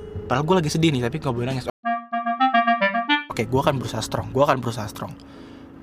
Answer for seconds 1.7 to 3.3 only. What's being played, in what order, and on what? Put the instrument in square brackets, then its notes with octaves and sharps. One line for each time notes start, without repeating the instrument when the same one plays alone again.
[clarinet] A#3
A#3
A#3
C4
A#3
A#3
G3
A#3
D4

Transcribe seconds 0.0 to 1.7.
Padahal gue lagi sedih nih tapi nggak boleh nangis.